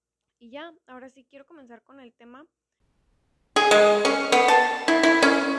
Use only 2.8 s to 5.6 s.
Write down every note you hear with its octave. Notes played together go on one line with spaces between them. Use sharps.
G#4
G#3
C#4
B3
A5
E4
E4
C#4